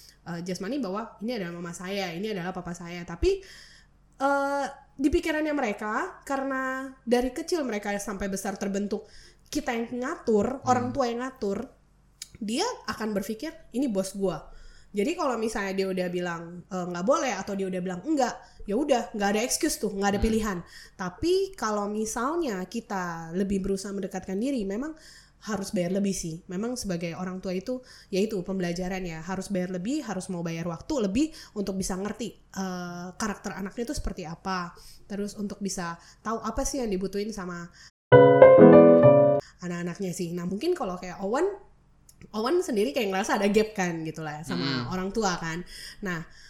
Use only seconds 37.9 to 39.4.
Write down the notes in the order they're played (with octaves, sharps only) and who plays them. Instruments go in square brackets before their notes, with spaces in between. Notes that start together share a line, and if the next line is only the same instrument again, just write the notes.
[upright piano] C#3 B4
C5
E3 G#3 B3
D5
C#3 D5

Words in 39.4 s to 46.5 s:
anak-anaknya sih. Nah, mungkin kalau kayak Owen Owen sendiri kayak ngerasa ada gap kan gitu lah sama orang tua kan. Nah,